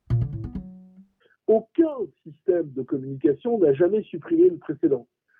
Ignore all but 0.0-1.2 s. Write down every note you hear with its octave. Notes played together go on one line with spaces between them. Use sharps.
A#2
D3
A2
B3
F#3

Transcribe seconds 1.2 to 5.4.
aucun système de communication n'a jamais supprimé le précédent.